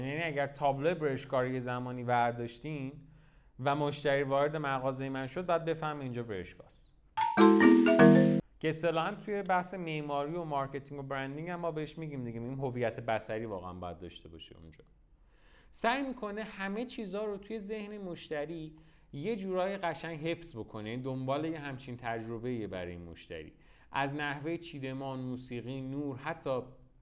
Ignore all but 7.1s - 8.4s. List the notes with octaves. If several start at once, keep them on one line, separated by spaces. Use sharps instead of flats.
A5 A#5
G#3 E4 F#4 A4 A5 C6
B3 C4 E4 G#4
G#4 E5
D#3 G3 B3 E4 A#4 E5
C5